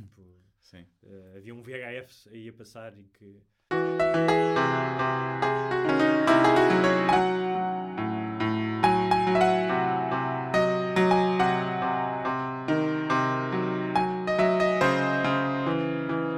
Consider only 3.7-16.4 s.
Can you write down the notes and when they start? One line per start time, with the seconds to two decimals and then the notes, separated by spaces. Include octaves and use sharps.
3.71 E3 F#4
4.00 E5
4.14 E3
4.28 G#4
4.56 C3
4.99 C3
5.42 C3 G#4
5.71 F#4
5.85 D#3 C#4
5.99 D#4
6.27 C3 E4
6.44 G#4
6.56 F#4
6.70 F#3
6.84 C#5
7.09 G#5
7.13 F#3 F#5
7.55 F#3
7.98 A2
8.40 A2
8.83 F#3 G#5
9.11 G#5
9.27 F#3
9.35 E5
9.41 F#5
9.69 C3
10.11 C3
10.54 F#3 D#5
10.96 F#3
11.11 G#5
11.39 C3 F#5
11.82 C3
12.25 C3
12.68 D#3
13.10 C3
13.52 F#3
13.96 F#3 G#5
14.27 D#5
14.38 F#3 E5
14.60 D#5
14.81 C#3 C5
15.24 C#3
15.66 E3
16.09 E3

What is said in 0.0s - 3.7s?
Tipo, Sim. ah, havia um VHF aí a passar em que,